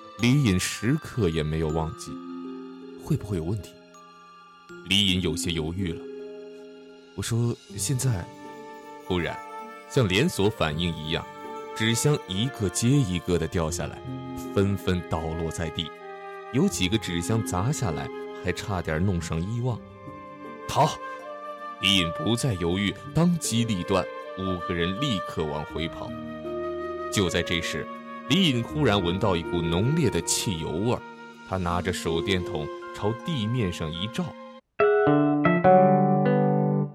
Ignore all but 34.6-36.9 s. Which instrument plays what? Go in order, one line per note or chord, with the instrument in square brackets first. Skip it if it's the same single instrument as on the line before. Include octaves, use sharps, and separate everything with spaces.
[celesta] G#4 [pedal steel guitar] E5 F#5
[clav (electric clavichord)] D3 [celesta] D4
[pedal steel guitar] F3 E5
[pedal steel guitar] D3 G3 [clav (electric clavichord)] F#3 [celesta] C#5 F#5
[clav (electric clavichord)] B3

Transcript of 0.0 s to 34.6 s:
李隐时刻也没有忘记。会不会有问题？李隐有些犹豫了。我说现在，忽然，像连锁反应一样，纸箱一个接一个的掉下来，纷纷倒落在地，有几个纸箱砸下来，还差点弄上伊旺。逃！李隐不再犹豫，当机立断，五个人立刻往回跑。就在这时，李隐忽然闻到一股浓烈的汽油味儿，他拿着手电筒朝地面上一照。